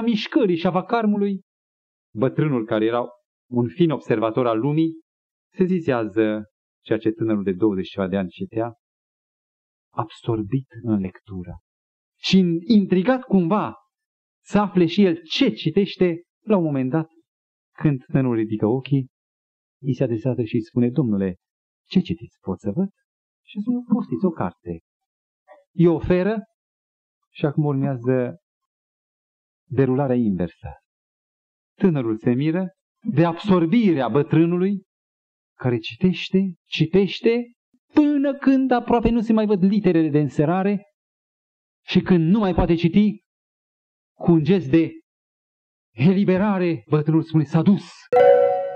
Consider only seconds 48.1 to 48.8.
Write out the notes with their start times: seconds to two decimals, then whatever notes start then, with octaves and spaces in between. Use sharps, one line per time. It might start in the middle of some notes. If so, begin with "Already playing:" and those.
48.13 B4
48.16 F#5
48.20 C#5